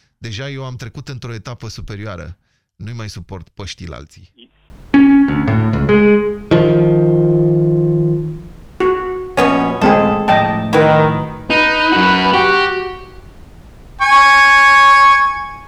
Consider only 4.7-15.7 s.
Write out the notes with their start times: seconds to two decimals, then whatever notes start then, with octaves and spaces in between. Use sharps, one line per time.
4.94 C#4
5.28 D2
5.48 A2
5.73 C#2
5.89 G#3
6.51 D#3 F3
8.80 F#4
9.37 A#1 B2 B3 C#4
9.81 D1 A1 D#2 G#3 C4 G#4 A4
10.28 A2 F3 A3 D#5 G5 A5
10.73 D#3 E4 F#4 B4
11.50 D#4 B4
11.92 F#2 F#4
12.33 F#4 G4
14.02 G#5 C#6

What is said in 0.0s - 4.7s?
deja eu am trecut într-o etapă superioară. Nu-i mai suport păștii alții.